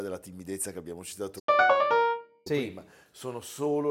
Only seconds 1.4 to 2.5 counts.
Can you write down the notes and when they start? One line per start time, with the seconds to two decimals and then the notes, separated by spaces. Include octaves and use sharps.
1.48 D5
1.59 F#5
1.69 C#5
1.80 D5
1.91 A#4